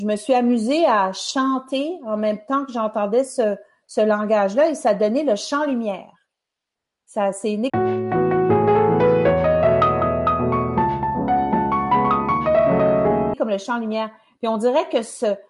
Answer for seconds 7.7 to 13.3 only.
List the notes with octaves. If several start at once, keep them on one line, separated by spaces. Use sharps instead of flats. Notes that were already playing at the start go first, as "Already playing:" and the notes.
A2 F#4
E3 B3 F#4
F#4
A2 G#4
G#4
A4
E3 B3
B4
E2 C#5
D#5
B2 A3 E5
D#6
E2 D#6
D#6
B2 A3
C#6
C#2 A5
A5
C#3 G#3 B3
F#5
C#2 A5
C#6
C#3 G#3 B3 B5
C#6
D#6
D#2 C#6
D#5
E5
C#3 F#3 A3
D#5
D#2 G#4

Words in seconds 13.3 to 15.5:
comme le champ lumière. Puis on dirait que ce